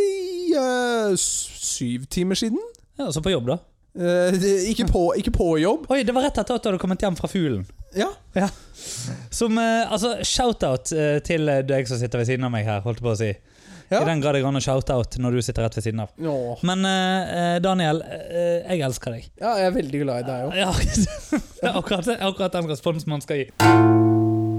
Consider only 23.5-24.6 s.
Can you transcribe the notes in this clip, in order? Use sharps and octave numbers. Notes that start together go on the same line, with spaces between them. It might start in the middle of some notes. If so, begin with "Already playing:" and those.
A2 F4 F#5